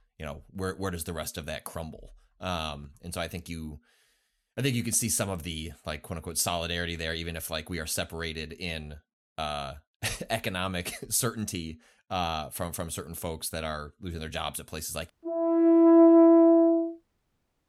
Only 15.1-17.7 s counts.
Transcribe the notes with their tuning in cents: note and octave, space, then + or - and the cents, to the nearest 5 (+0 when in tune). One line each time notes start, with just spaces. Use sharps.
E4 +15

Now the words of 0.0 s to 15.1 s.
you know where where does the rest of that crumble um and so i think you i think you can see some of the like quote unquote solidarity there even if like we are separated in uh economic certainty uh from from certain folks that are losing their jobs at places like